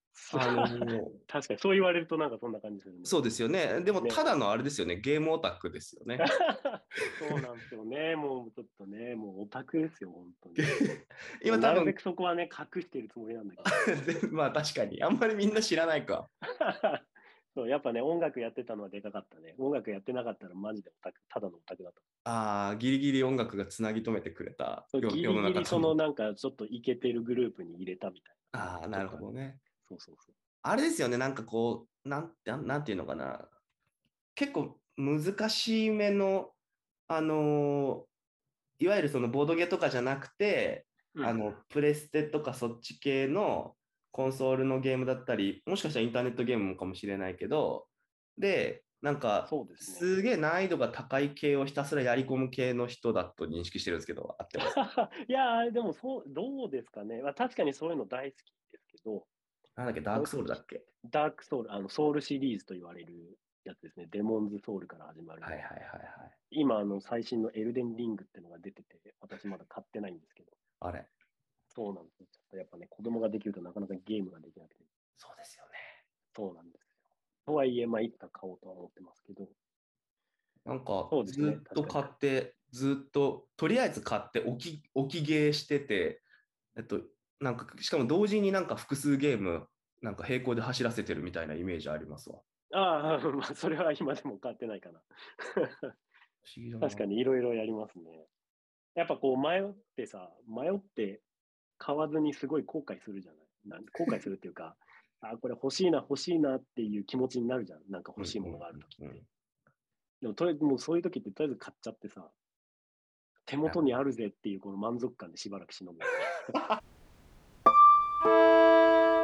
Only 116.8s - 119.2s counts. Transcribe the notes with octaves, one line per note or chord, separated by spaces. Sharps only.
D6
E4 A4